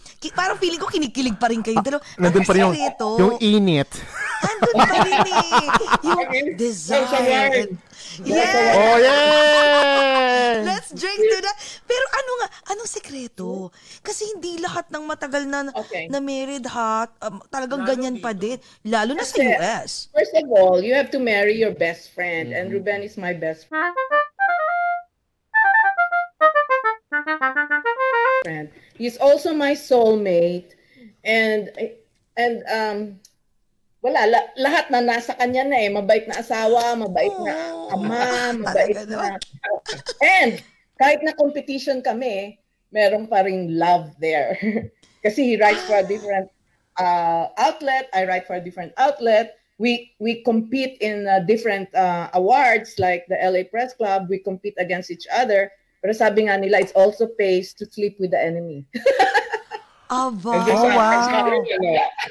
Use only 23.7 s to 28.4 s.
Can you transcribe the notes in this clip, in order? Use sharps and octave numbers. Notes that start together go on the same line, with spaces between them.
D#4
F4
C5
D5
G5
F5
D#5
F5
A5
G5
A5
G5
F5
F5
D#5
D5
C5
A4
D4
D#4
C4
D4
D4
A#4
C5
A#4
C5